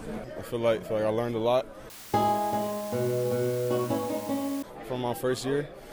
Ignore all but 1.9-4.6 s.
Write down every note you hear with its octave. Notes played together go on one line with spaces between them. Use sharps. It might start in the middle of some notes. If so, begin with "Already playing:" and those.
G#3 E4 G#4
G#3
B2
B2
B3 D#4 F#4
C#4 E4
G#3 D#4
C#4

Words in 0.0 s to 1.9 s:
I feel like, feel like I learned a lot